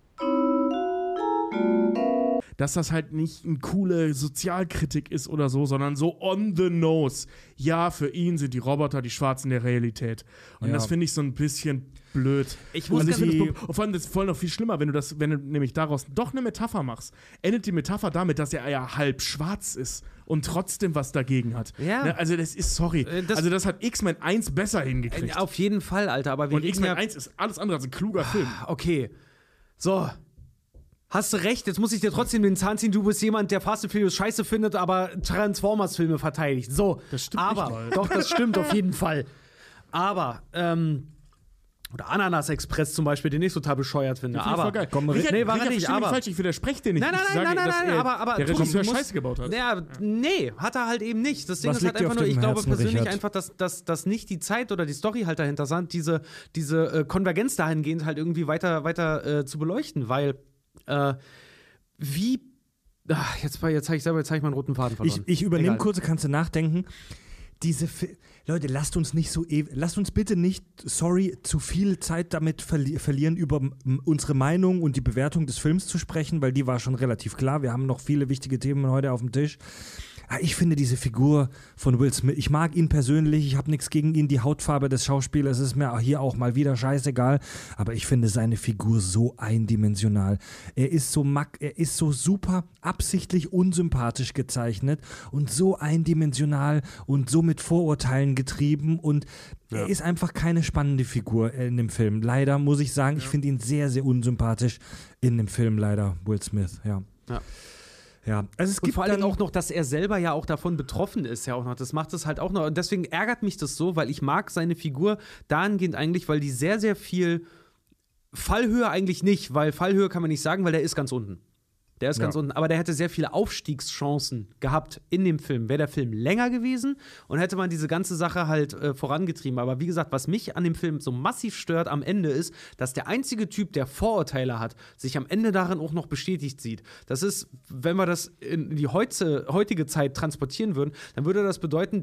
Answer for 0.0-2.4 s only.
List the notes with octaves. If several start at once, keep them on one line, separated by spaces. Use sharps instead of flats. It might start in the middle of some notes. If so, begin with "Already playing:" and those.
C4 D#4 E4 C#5 B5 E6
F#4 F5
E4 G#4 A4 G#5 A#5
G3 A3 B3 F4 F#4 D5
B3 C#4 A#4 B4 E5 F5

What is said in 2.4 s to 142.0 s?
dass das halt nicht eine coole Sozialkritik ist oder so, sondern so on the nose. Ja, für ihn sind die Roboter die Schwarzen der Realität. Und Ja. das finde ich so ein bisschen blöd. Ich muss ganz- die, und vor allem das ist voll noch viel schlimmer, wenn du das, wenn du nämlich daraus doch eine Metapher machst. Endet die Metapher damit, dass er ja halb schwarz ist und trotzdem was dagegen hat. Ja. Ne, also das ist sorry. Äh, das- also das hat X-Men 1 besser hingekriegt. Auf jeden Fall, Alter, aber wir und X-Men ja 1 ist alles andere als ein kluger Film. Okay. So. Hast du recht, jetzt muss ich dir trotzdem den Zahn ziehen. Du bist jemand, der Fast and Furious scheiße findet, aber Transformers-Filme verteidigt. So. Das stimmt aber. Doch, das stimmt auf jeden Fall. Aber, ähm, oder Ananas Express zum Beispiel, den ich total bescheuert finde. Ich aber, geil. Komm, Richard, nee, war Richard, nicht, aber- falsch, ich widerspreche dir nicht. Nein, nein, nein, sage, nein, nein, er, aber, aber der Regisseur du musst- Scheiße gebaut hat. Ja, nee, hat er halt eben nicht. Das Ding Was ist halt einfach nur, ich glaube Herzen, persönlich Richard? einfach, dass, dass, dass nicht die Zeit oder die Story halt dahinter sind, diese, diese äh, Konvergenz dahingehend halt irgendwie weiter, weiter äh, zu beleuchten, weil äh, wie. Ach, jetzt jetzt habe ich selber jetzt hab ich meinen roten Faden Ich, verloren. ich übernehme Egal. kurz, kannst du nachdenken. Diese Fi Leute, lasst uns nicht so ew- lasst uns bitte nicht, sorry, zu viel Zeit damit verli verlieren, über unsere Meinung und die Bewertung des Films zu sprechen, weil die war schon relativ klar. Wir haben noch viele wichtige Themen heute auf dem Tisch. Ah, Ich finde diese Figur von Will Smith, ich mag ihn persönlich, ich habe nichts gegen ihn, die Hautfarbe des Schauspielers ist mir hier auch mal wieder scheißegal, aber ich finde seine Figur so eindimensional. Er ist so mack, er ist so super absichtlich unsympathisch gezeichnet und so eindimensional und so mit Vorurteilen getrieben und er ist einfach keine spannende Figur in dem Film. Leider muss ich sagen, ich finde ihn sehr, sehr unsympathisch in dem Film, leider, Will Smith, ja. Ja. Ja, also es Und gibt vor allem auch noch, dass er selber ja auch davon betroffen ist, ja auch noch. Das macht es halt auch noch. Und deswegen ärgert mich das so, weil ich mag seine Figur dahingehend eigentlich, weil die sehr, sehr viel Fallhöhe eigentlich nicht, weil Fallhöhe kann man nicht sagen, weil der ist ganz unten. Der ist Ja. ganz unten, aber der hätte sehr viele Aufstiegschancen gehabt in dem Film. Wäre der Film länger gewesen und hätte man diese ganze Sache halt äh, vorangetrieben. Aber wie gesagt, was mich an dem Film so massiv stört am Ende ist, dass der einzige Typ, der Vorurteile hat, sich am Ende darin auch noch bestätigt sieht. Das ist, wenn wir das in die heutige Zeit transportieren würden, dann würde das bedeuten,